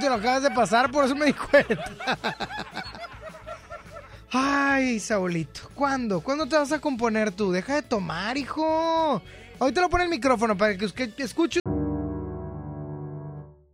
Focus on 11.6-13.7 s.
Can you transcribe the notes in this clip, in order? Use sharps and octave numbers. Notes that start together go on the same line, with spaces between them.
D2 G2 D3 D#3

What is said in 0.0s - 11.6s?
te lo acabas de pasar, por eso me di cuenta. Ay, Saulito, ¿cuándo? ¿Cuándo te vas a componer tú? Deja de tomar, hijo. Te lo pone el micrófono para que escuche